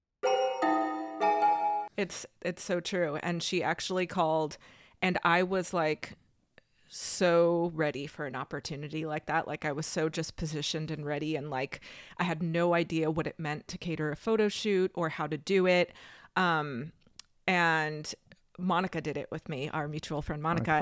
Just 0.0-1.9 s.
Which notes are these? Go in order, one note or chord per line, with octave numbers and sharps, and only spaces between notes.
G#4 C5 C#5 G5 A#5 C6
D#4 F4 E5 G5 D#6
G#4 E5 G#5 A#5
G#5